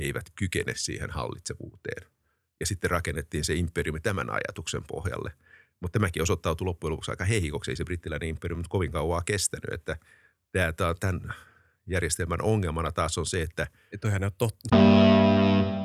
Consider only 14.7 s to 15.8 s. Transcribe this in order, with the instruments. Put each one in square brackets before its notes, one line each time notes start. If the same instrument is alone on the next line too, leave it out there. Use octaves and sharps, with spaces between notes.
[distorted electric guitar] G2 [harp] G3 E5 [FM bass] A#3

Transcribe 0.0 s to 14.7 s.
eivät kykene siihen hallitsevuuteen. Ja sitten rakennettiin se imperiumi tämän ajatuksen pohjalle. Mutta tämäkin osoittautui loppujen lopuksi aika heikoksi. Ei se brittiläinen imperiumi kovin kauan kestänyt. Että tämä, tämän järjestelmän ongelmana taas on se, että... Että ei ole totta,